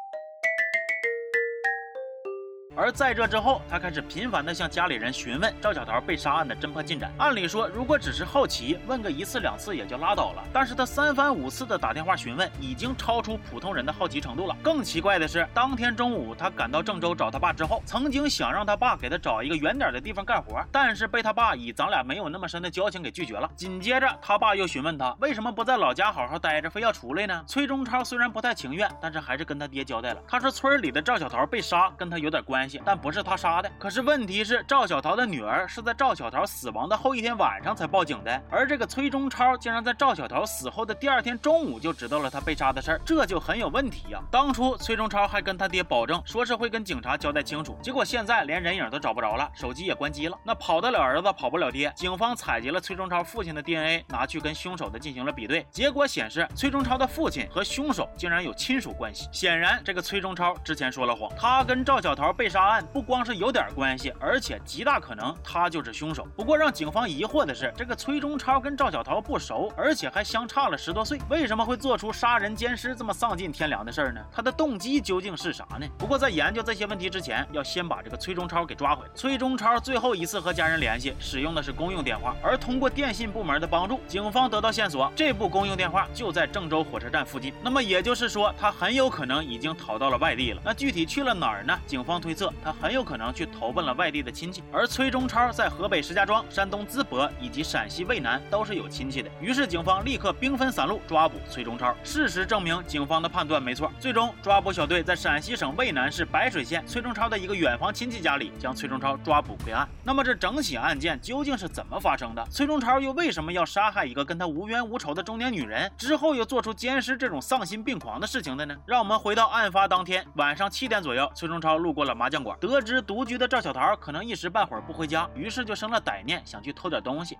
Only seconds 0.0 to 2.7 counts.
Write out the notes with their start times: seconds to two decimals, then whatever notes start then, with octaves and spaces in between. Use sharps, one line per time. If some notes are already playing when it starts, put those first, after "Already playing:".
Already playing: G5
0.13 D#5
0.43 E5 B6 C#7
0.58 A6 B6
0.74 E5 A#6 C7
0.89 B6 C#7
1.03 A#4 A#6 C7
1.34 A#4 A6 B6
1.64 G5 G#6 A#6
1.95 C5
2.25 G4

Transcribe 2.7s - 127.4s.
而在这之后，他开始频繁的向家里人询问赵小桃被杀案的侦破进展。按理说，如果只是好奇，问个一次两次也就拉倒了。但是他三番五次的打电话询问，已经超出普通人的好奇程度了。更奇怪的是，当天中午他赶到郑州找他爸之后，曾经想让他爸给他找一个远点的地方干活，但是被他爸以咱俩没有那么深的交情给拒绝了。紧接着，他爸又询问他为什么不在老家好好待着，非要出来呢？崔中超虽然不太情愿，但是还是跟他爹交代了。他说村里的赵小桃被杀跟他有点关系，但不是他杀的。可是问题是，赵小桃的女儿是在赵小桃死亡的后一天晚上才报警的，而这个崔中超竟然在赵小桃死后的第二天中午就知道了他被杀的事儿，这就很有问题呀。当初崔中超还跟他爹保证说是会跟警察交代清楚，结果现在连人影都找不着了，手机也关机了。那跑得了儿子，跑不了爹。警方采集了崔中超父亲的 DNA，拿去跟凶手的进行了比对，结果显示崔中超的父亲和凶手竟然有亲属关系。显然，这个崔中超之前说了谎，他跟赵小桃被杀案不光是有点关系，而且极大可能他就是凶手。不过让警方疑惑的是，这个崔中超跟赵小桃不熟，而且还相差了十多岁，为什么会做出杀人奸尸这么丧尽天良的事儿呢？他的动机究竟是啥呢？不过在研究这些问题之前，要先把这个崔中超给抓回来。崔中超最后一次和家人联系使用的是公用电话，而通过电信部门的帮助，警方得到线索，这部公用电话就在郑州火车站附近。那么也就是说，他很有可能已经逃到了外地了。那具体去了哪儿呢？警方推测，他很有可能去投奔了外地的亲戚。而崔中超在河北石家庄、山东淄博以及陕西渭南都是有亲戚的。于是警方立刻兵分三路抓捕崔中超。事实证明，警方的判断没错。最终，抓捕小队在陕西省渭南市白水县崔中超的一个远房亲戚家里将崔中超抓捕归案。那么这整起案件究竟是怎么发生的？崔中超又为什么要杀害一个跟他无冤无仇的中年女人，之后又做出奸尸这种丧心病狂的事情的呢？让我们回到案发当天晚上七点左右，崔中超路过了麻将馆，得知独居的赵小桃可能一时半会儿不回家，于是就生了歹念，想去偷点东西。